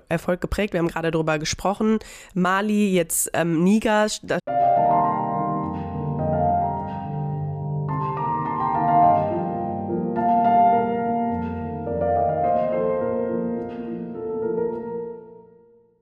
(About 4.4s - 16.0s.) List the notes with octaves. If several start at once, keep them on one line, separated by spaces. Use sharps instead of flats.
C3 D5 F5
D#5 G5
D#3 G3 A#3 F5 A5
A#5
A5 C6
C3 G5 A#5
D#3 G3 A#3
F2
D3 G3 A#3
F2 D#5 G5
F5 A5
D3 G3 A#3
G5 A#5
G2
D3 G3
G2
D3 G3
C3 A5 C6
D#3 A#3 A#5 D6
C3 A5 C6
G5 A#5
D#3 A#3 F5 A5
F5 A5
G2 D#5 G5
F3 A#3
G2
F3 A#3
A#2 F5 A5
G3 A#3 F5 A5
A#2 A#4
G3 A#3
F2
D#3 A3
F2 A#4 D5
D5 F5
D#3 A3 D#5 G5
D5 F5
A#2 C5 D#5
F3 A#3 A4 C5
A#2 A#4
F3 A#3
A#2
F3 A3
A#2 A4
A4
F3 A3 A#4
A#4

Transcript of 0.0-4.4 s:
Erfolg geprägt. Wir haben gerade darüber gesprochen. Mali, jetzt ähm, Niger, da